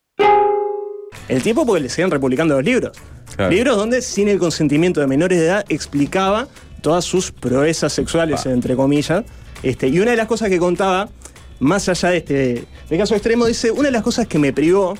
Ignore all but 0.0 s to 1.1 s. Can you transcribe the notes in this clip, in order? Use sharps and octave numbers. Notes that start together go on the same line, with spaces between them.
G4 G#4 C5 G#5